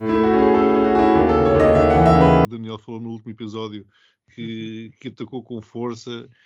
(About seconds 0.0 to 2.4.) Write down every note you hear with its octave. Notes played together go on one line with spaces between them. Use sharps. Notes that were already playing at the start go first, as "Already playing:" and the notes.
Already playing: A2
E4
A3
F#4
C#4
G#4
C#4 A4
G#4
C#4
F#4
C#4 E4 F#4
D#2 F#4
A4
C#3
C#5
D#2 D#5
D#2 E5
F#5
E3
E5
C#3
B4